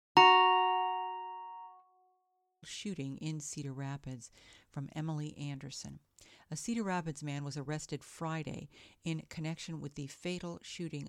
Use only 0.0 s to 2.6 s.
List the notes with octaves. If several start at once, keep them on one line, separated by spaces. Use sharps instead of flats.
F#4 A#5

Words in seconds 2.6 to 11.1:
shooting in Cedar Rapids from Emily Anderson. A Cedar Rapids man was arrested Friday in connection with the fatal shooting